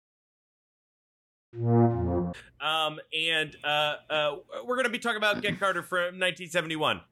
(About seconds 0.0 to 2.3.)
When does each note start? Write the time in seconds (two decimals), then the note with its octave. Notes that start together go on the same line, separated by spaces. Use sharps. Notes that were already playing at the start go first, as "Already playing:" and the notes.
1.55 A#2
1.92 F2